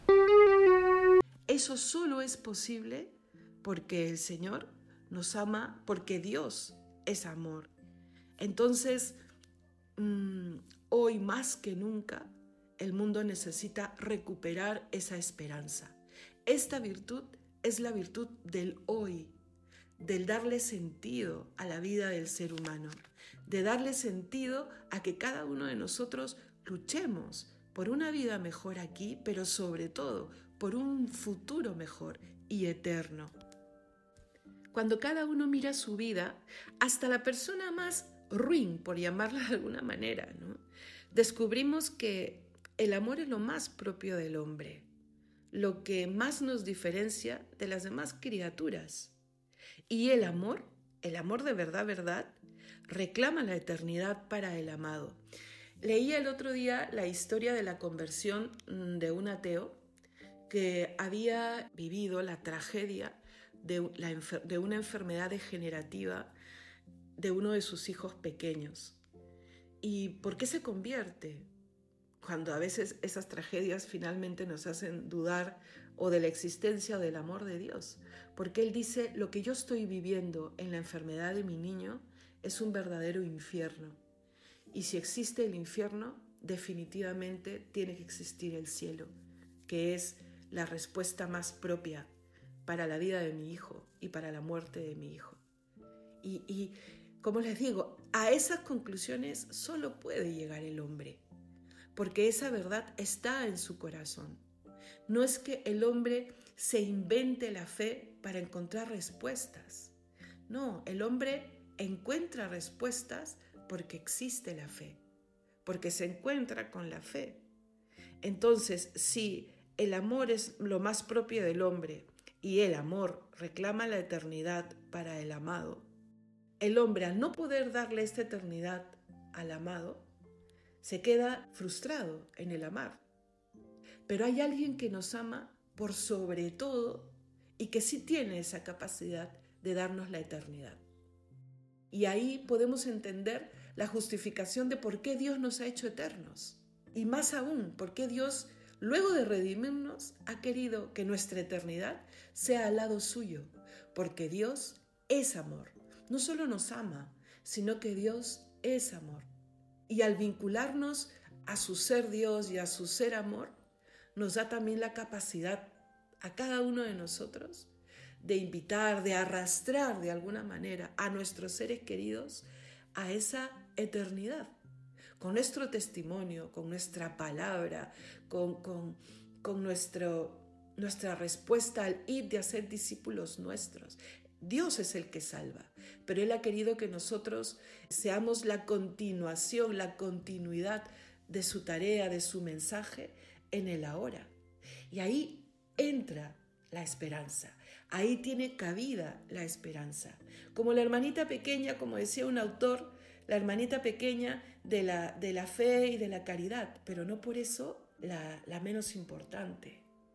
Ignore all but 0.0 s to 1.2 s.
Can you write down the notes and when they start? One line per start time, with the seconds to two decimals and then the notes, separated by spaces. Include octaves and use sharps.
0.09 G4
0.28 G#4
0.46 G4
0.66 F#4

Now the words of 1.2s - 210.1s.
Eso solo es posible porque el Señor nos ama, porque Dios es amor. Entonces, mm, hoy más que nunca, el mundo necesita recuperar esa esperanza. Esta virtud es la virtud del hoy, del darle sentido a la vida del ser humano, de darle sentido a que cada uno de nosotros luchemos por una vida mejor aquí, pero sobre todo por un futuro mejor y eterno. Cuando cada uno mira su vida, hasta la persona más ruin, por llamarla de alguna manera, ¿no? descubrimos que el amor es lo más propio del hombre, lo que más nos diferencia de las demás criaturas. Y el amor, el amor de verdad, verdad, reclama la eternidad para el amado. Leí el otro día la historia de la conversión de un ateo que había vivido la tragedia de, de una enfermedad degenerativa de uno de sus hijos pequeños. ¿Y por qué se convierte? Cuando a veces esas tragedias finalmente nos hacen dudar o de la existencia o del amor de Dios. Porque Él dice, lo que yo estoy viviendo en la enfermedad de mi niño es un verdadero infierno. Y si existe el infierno, definitivamente tiene que existir el cielo, que es la respuesta más propia para la vida de mi hijo y para la muerte de mi hijo. Y, y como les digo, a esas conclusiones solo puede llegar el hombre, porque esa verdad está en su corazón. No es que el hombre se invente la fe para encontrar respuestas. No, el hombre encuentra respuestas porque existe la fe, porque se encuentra con la fe. Entonces, si el amor es lo más propio del hombre y el amor reclama la eternidad para el amado, el hombre al no poder darle esta eternidad al amado, se queda frustrado en el amar. Pero hay alguien que nos ama por sobre todo y que sí tiene esa capacidad de darnos la eternidad. Y ahí podemos entender la justificación de por qué Dios nos ha hecho eternos. Y más aún, por qué Dios, luego de redimirnos, ha querido que nuestra eternidad sea al lado suyo. Porque Dios es amor. No solo nos ama, sino que Dios es amor. Y al vincularnos a su ser Dios y a su ser amor, nos da también la capacidad a cada uno de nosotros de invitar, de arrastrar de alguna manera a nuestros seres queridos a esa eternidad, con nuestro testimonio, con nuestra palabra, con, con, nuestro, nuestra respuesta al ir de hacer discípulos nuestros. Dios es el que salva, pero Él ha querido que nosotros seamos la continuación, la continuidad de su tarea, de su mensaje en el ahora. Y ahí entra la esperanza. Ahí tiene cabida la esperanza. Como la hermanita pequeña, como decía un autor, la hermanita pequeña de la, de la fe y de la caridad, pero no por eso la, la menos importante.